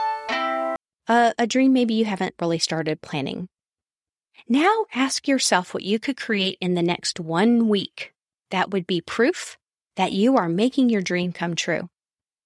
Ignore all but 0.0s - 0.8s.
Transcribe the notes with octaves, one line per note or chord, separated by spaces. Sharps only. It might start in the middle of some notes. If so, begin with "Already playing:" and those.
Already playing: D4 A4 A5
A3 C4 E4 G4